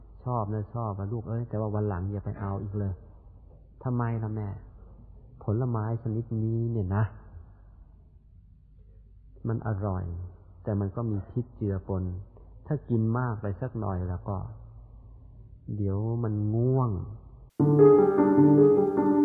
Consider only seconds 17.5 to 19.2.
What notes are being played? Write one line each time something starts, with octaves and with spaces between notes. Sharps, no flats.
D3
G#4
G3
D4
D3
G#4
G3
D4